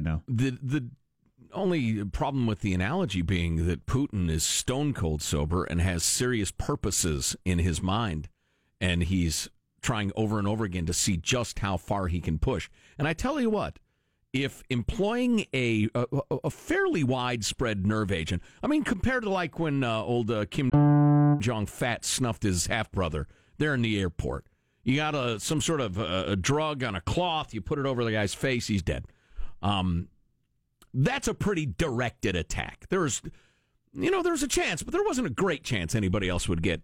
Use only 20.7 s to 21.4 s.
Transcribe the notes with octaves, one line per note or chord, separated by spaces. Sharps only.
D3